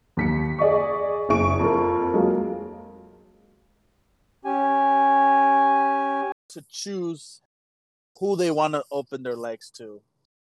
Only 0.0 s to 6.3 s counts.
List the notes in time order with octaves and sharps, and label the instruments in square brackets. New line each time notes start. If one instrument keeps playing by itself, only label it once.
[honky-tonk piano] D#2 B6 C#7
G#4 D5 D#5 C#6
F#1 E4 G#4 C#6 D7
F2 A#4
F#3 G#3 A#3
[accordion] C#4 G4 G#5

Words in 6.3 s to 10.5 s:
to choose who they want to open their legs to,